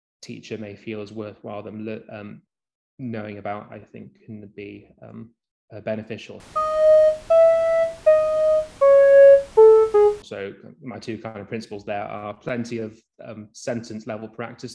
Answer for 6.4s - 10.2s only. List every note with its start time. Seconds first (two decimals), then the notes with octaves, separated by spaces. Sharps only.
6.56 D#5
7.30 E5
8.06 D#5
8.81 C#5
9.57 A4
9.94 G#4